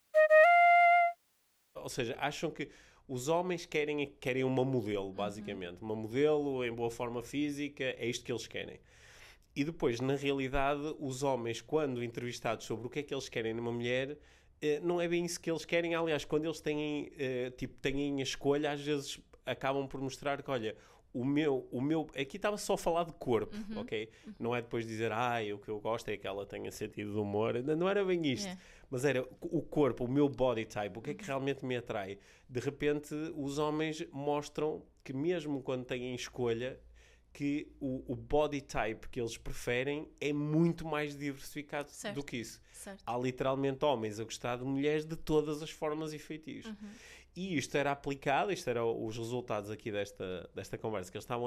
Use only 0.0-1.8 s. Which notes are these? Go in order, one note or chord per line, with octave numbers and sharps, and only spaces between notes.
D#5
D#5
F5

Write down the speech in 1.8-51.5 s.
Ou seja, acham que os homens querem, querem uma modelo, basicamente. Uma modelo em boa forma física, é isto que eles querem. E depois, na realidade, os homens, quando entrevistados sobre o que é que eles querem numa mulher, eh, não é bem isso que eles querem. Aliás, quando eles têm, eh, tipo, têm a escolha, às vezes acabam por mostrar que, olha, o meu, o meu, aqui estava só a falar de corpo, ok? Não é depois dizer, ah, o que eu gosto é que ela tenha sentido de humor. Não, não era bem isto. É. Mas era o corpo, o meu body type, o que é que realmente me atrai. De repente, os homens mostram que mesmo quando têm escolha, que o, o body type que eles preferem é muito mais diversificado Certo. do que isso. Certo. Há literalmente homens a gostar de mulheres de todas as formas e feitios. E isto era aplicado, isto eram os resultados aqui desta, desta conversa que eles estavam